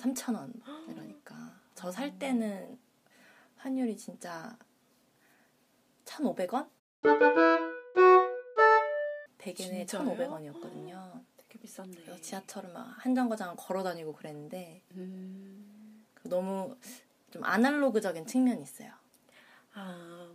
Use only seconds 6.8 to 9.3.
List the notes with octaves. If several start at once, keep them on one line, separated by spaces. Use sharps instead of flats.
D4 A4
D4 B4
E4 B4
F#4 B4
A4 D5